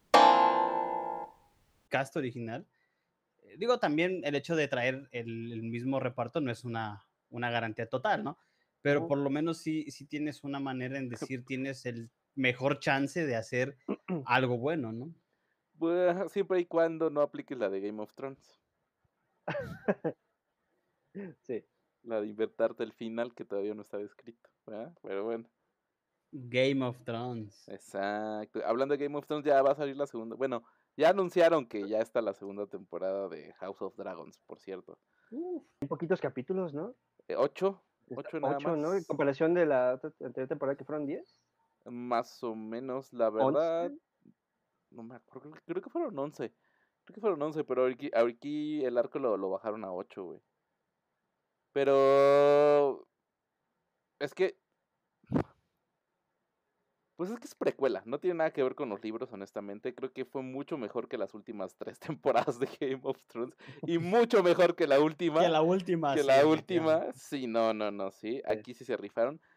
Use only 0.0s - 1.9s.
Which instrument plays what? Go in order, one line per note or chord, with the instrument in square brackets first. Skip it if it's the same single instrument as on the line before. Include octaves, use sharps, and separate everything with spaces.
[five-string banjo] E3 F3 A#3 C4 D4